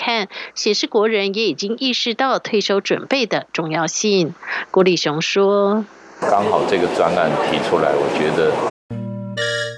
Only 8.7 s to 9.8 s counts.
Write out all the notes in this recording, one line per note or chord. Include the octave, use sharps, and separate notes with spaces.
A#2 G3
A#4 D5 G#6 A#6